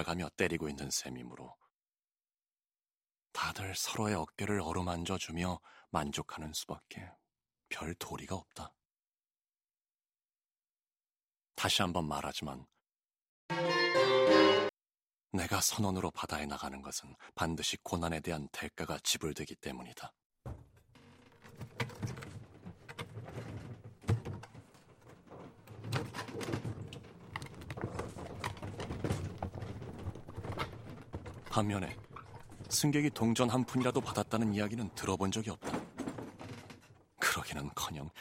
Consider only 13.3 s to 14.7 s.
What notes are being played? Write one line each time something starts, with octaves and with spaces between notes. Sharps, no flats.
E3
F4 A#4
B2 G4 C5
G#2 G3 G#4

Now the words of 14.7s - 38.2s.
내가 선원으로 바다에 나가는 것은 반드시 고난에 대한 대가가 지불되기 때문이다. 반면에 승객이 동전 한 푼이라도 받았다는 이야기는 들어본 적이 없다. 그러기는커녕